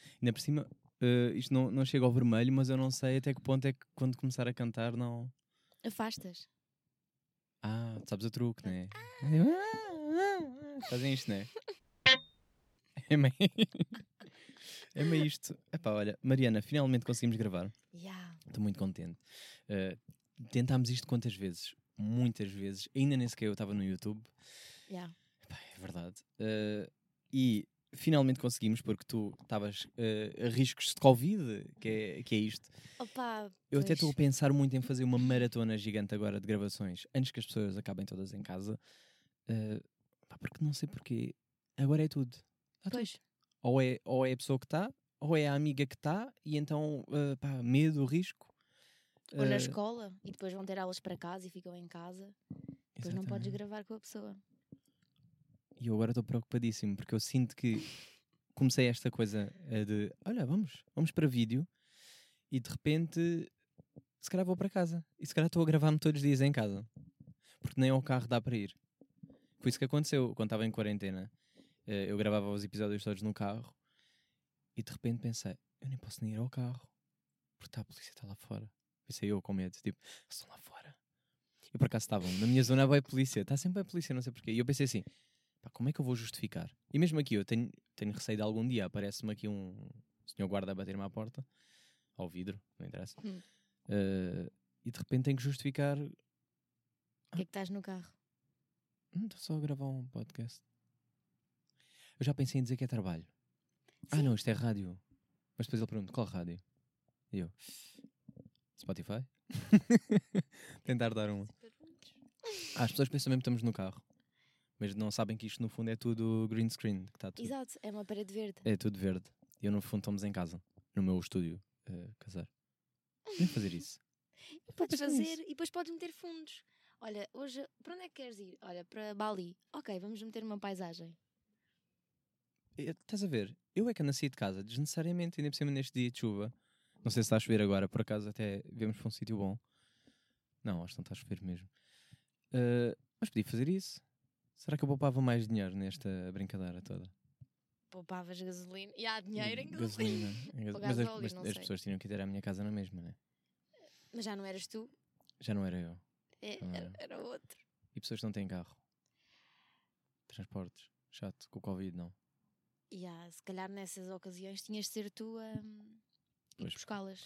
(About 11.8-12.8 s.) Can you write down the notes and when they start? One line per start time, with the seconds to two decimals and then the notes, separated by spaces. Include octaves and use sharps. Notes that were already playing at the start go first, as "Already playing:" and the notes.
12.07 C4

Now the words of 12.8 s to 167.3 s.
É meio. É meio isto. Epá, olha, Mariana, finalmente conseguimos gravar. Yeah. Estou muito contente. Eh, tentámos isto quantas vezes? Muitas vezes. Ainda nem sequer eu estava no YouTube. Yeah. Pá, é verdade. Eh, e finalmente conseguimos, porque tu estavas eh, a riscos de Covid, que é, que é isto. Opa, Eu até pois. estou a pensar muito em fazer uma maratona gigante agora de gravações, antes que as pessoas acabem todas em casa. Pá, porque não sei porquê. Agora é tudo. Tudo. Pois. Ou é, ou é a pessoa que está, ou é a amiga que está, e então, eh, pá, medo, risco. Ou na Eh, escola e depois vão ter aulas para casa e ficam em casa. Depois não podes exatamente. gravar com a pessoa. E eu agora estou preocupadíssimo porque eu sinto que comecei esta coisa eh, de olha, vamos, vamos para vídeo e de repente se calhar vou para casa e se calhar estou a gravar-me todos os dias em casa porque nem ao carro dá para ir. Foi isso que aconteceu quando estava em quarentena. Eh, Eu gravava os episódios todos no carro e de repente pensei, eu nem posso nem ir ao carro porque está a polícia está lá fora. Pensei eu com medo, tipo, estão lá fora. E por acaso estavam, na minha zona vai a polícia, está sempre a polícia, não sei porquê. E eu pensei assim, pá, como é que eu vou justificar? E mesmo aqui, eu tenho, tenho receio de algum dia aparece-me aqui um senhor guarda a bater-me à porta, ao vidro, não interessa, Hum. Eh, e de repente tenho que justificar, O que é que estás no carro? "Hum, estou só a gravar um podcast. Eu já pensei em dizer que é trabalho. Ah, Sim. não, isto é rádio. Mas depois ele pergunta, qual rádio? E eu, Spotify? Tentar dar um. Ah, as pessoas pensam mesmo que estamos no carro. Mas não sabem que isto no fundo é tudo green screen. Que está tudo, Exato, é uma parede verde. é tudo verde. E eu no fundo estamos em casa. No meu estúdio eh, casar. Vem fazer isso. E podes fazer e depois podes meter fundos. Olha, hoje, para onde é que queres ir? Olha, para Bali. Ok, vamos meter uma paisagem. Estás a ver? Eu é que nasci de casa, desnecessariamente, ainda por cima neste dia de chuva. Não sei se está a chover agora, por acaso até vemos para um sítio bom. Não, acho que não está a chover mesmo. Eh, mas podia fazer isso. Será que eu poupava mais dinheiro nesta brincadeira toda? Poupavas gasolina. E há dinheiro em gasolina. Gasolina. Em mas as, gasóleo, mas não as pessoas tinham que ter à minha casa na mesma, né? Mas já não eras tu, Já não era eu. é- Ah. era, era outro. E pessoas que não têm carro. Transportes. Chato. Com o Covid, não. E há, se calhar nessas ocasiões tinhas de ser tu a Pois, buscá-las.